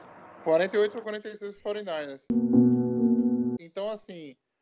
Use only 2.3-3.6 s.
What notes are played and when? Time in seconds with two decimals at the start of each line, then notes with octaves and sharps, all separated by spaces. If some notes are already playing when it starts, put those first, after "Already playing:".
Already playing: B2 A#3
2.53 B2
2.98 A#3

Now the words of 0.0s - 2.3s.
48 a 46 pro 49ers.